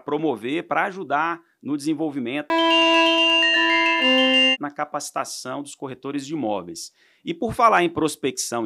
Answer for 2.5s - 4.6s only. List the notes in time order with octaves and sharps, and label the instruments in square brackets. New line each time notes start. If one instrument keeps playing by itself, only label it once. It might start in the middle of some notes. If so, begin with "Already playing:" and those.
Already playing: [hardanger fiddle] E4
[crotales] G7
F7
E7
E7
G7
F7
F7
A#6
[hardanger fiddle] E4 [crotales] A6
[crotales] C7
E7
[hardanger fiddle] C4 [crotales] F7
[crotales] G7
F7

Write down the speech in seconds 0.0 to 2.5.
promover, para ajudar no desenvolvimento,